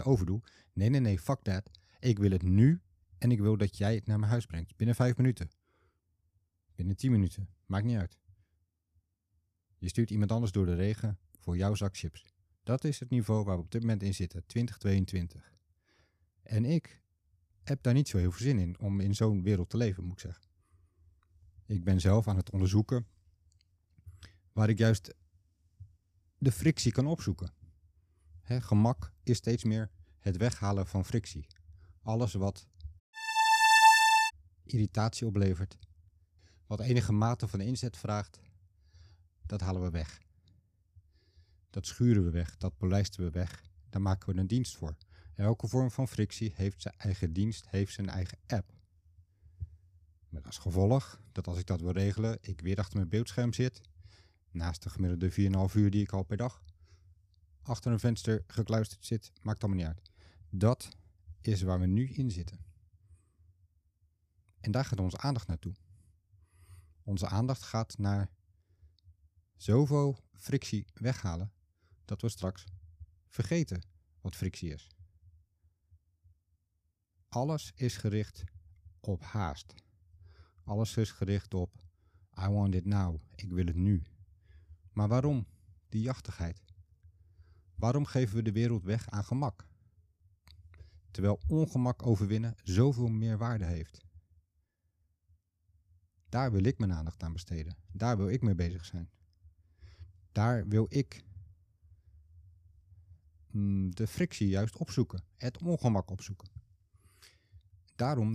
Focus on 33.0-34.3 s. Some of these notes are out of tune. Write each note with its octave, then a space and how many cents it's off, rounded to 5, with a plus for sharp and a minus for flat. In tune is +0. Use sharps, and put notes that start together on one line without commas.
A5 +10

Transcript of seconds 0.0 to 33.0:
oven doe. Nee, nee, nee, fuck that. Ik wil het nu en ik wil dat jij het naar mijn huis brengt. Binnen vijf minuten. Binnen tien minuten. Maakt niet uit. Je stuurt iemand anders door de regen voor jouw zak chips. Dat is het niveau waar we op dit moment in zitten, 2022. En ik heb daar niet zo heel veel zin in om in zo'n wereld te leven, moet ik zeggen. Ik ben zelf aan het onderzoeken waar ik juist de frictie kan opzoeken. gemak is steeds meer het weghalen van frictie. Alles wat